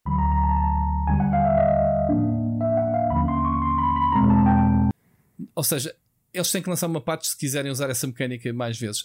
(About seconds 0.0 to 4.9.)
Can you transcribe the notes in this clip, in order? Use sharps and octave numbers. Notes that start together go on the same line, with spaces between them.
D2 D3 F#3 B5
A#5
A#5
A5
A5
D#2 D3 G3 G#5
F#5
F5
E5
D#5
A2 F3 A#3 D4
E5
F#5
F5
D#2 D3 F3 A#3 C#4 B5
C6
C#6
C6
B5
B5
E2 B2 G#3 C4 A#5
A5
G5